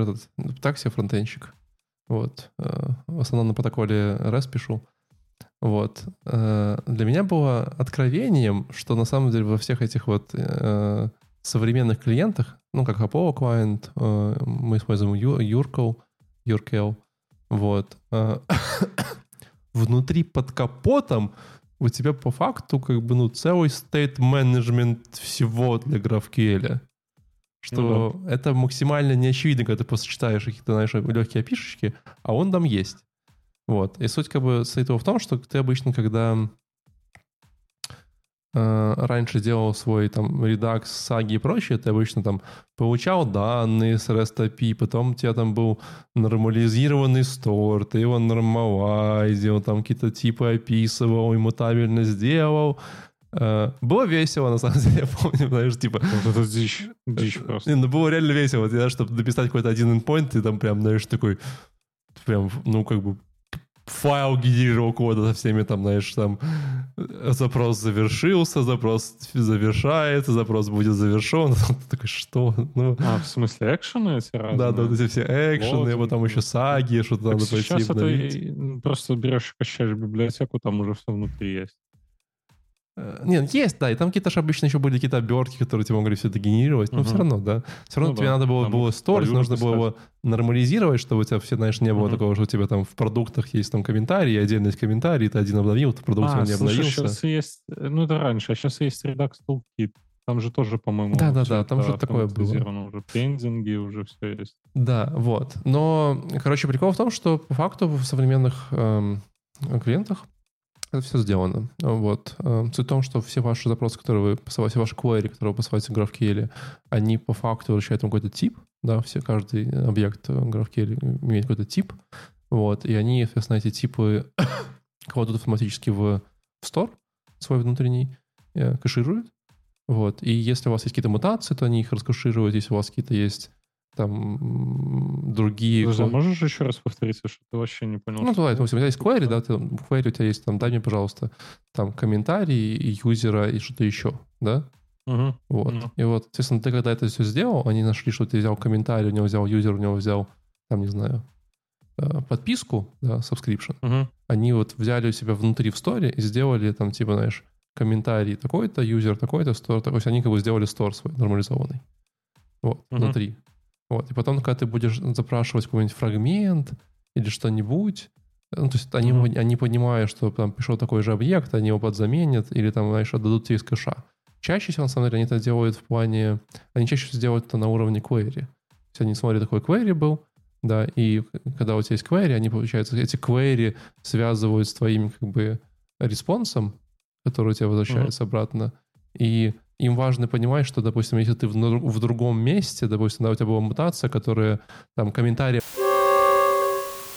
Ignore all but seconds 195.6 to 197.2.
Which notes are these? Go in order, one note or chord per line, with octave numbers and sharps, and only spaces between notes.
G4 C5 C#5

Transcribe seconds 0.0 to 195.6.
этот, так себе фронтенщик, вот, э, в основном на протоколе REST пишу, вот, э, для меня было откровением, что на самом деле во всех этих вот э, современных клиентах, ну как Apollo Client, э, мы используем Ю- Urkel, Urkel, вот, э, внутри под капотом у тебя по факту как бы ну целый стейт менеджмент всего для GraphQL. Что это максимально не очевидно, когда ты просто читаешь какие-то, знаешь, легкие опишечки, а он там есть. Вот. И суть как бы состоит в том, что ты обычно, когда э, раньше делал свой там Redux, саги и прочее, ты обычно там получал данные с REST API, потом у тебя там был нормализированный стор, ты его нормалайзил, там какие-то типы описывал, иммутабельно сделал. Э, Было весело, на самом деле, я помню, знаешь, типа... Вот это дичь. Дичь просто. Не, ну было реально весело, вот, знаешь, чтобы написать какой-то один endpoint, ты там прям, знаешь, такой, прям, ну, как бы файл генерировал кода со всеми там, знаешь, там э, запрос завершился, запрос завершается, запрос будет завершен. Ты такой, что? Ну, А, в смысле, экшены эти разные? да, да, вот эти все экшены, Лодинг. потом еще саги, что-то надо пойти сейчас это обновить. и- ну, просто берешь и качаешь библиотеку, там уже все внутри есть. Э, Нет, есть, да, и там какие-то же обычно еще были какие-то обертки, которые тебе могли все это генерировать, но Мгм. все равно, да. Все равно Ну тебе да, надо было, там было валюту нужно было его нормализировать, чтобы у тебя все, знаешь, не было Мгм. такого, что у тебя там в продуктах есть там комментарии, отдельно есть комментарий, ты один обновил, ты продукт А, не слушай, обновился. сейчас есть... Ну, это раньше, а сейчас есть Redux Toolkit. Там же тоже, по-моему, Да-да-да, всё там это что-то такое было. Уже пендинги, уже все есть. Да, вот. Но, короче, прикол в том, что по факту в современных эм, клиентах это все сделано. Вот. Эм, Суть в том, что все ваши запросы, которые вы посылаете, ваши query, которые вы посылаете в GraphQL, они по факту возвращают какой-то тип, да, все, каждый объект GraphQL имеет какой-то тип, вот, и они, соответственно, эти типы кладут автоматически в, в store свой внутренний, э, кэшируют, вот, и если у вас есть какие-то мутации, то они их раскэшируют, если у вас какие-то есть там другие... А кла- можешь еще раз повторить, что ты вообще не понял? Ну, давай, это? у тебя есть query, да, ты, в query у тебя есть там, дай мне, пожалуйста, там комментарий юзера и что-то еще, да? Мгм. Вот. Ну. И вот, естественно, ты когда это все сделал, они нашли, что ты взял комментарий, у него взял юзер, у него взял, там, не знаю, э, подписку, да, subscription. Мгм. Они вот взяли у себя внутри в сторе и сделали там, типа, знаешь, комментарий такой-то, юзер такой-то, стор такой. То есть они как бы сделали стор свой нормализованный. Вот, Мгм. внутри. Вот. И потом, когда ты будешь запрашивать какой-нибудь фрагмент или что-нибудь, ну, то есть они, Мгм. они понимают, что там пришел такой же объект, они его подзаменят или там, знаешь, отдадут тебе из кэша. Чаще всего, на самом деле, они это делают в плане... Они чаще всего делают это на уровне query. То есть они смотрят, такой query был, Да, и когда у тебя есть query, они, получается, эти query связывают с твоим, как бы, респонсом, который у тебя возвращается mm-hmm. обратно. И им важно понимать, что, допустим, если ты в, в другом месте, допустим, да, у тебя была мутация, которая там комментарий